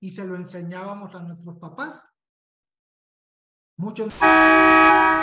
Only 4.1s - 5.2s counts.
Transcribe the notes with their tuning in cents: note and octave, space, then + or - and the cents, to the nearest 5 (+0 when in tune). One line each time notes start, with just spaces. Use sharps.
D#4 +45 F#4 +40 G#5 +0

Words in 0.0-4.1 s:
y se lo enseñábamos a nuestros papás. Muchos